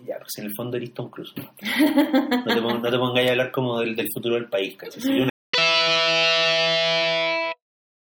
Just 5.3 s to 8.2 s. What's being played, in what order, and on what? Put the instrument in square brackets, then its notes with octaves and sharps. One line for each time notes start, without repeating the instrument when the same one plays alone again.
[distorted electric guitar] B4 E5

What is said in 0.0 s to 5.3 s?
ya, pues en el fondo eres Tom Cruise. No, no te, pon- no te pongáis a hablar como del, del futuro del país, ¿cachai? Soy un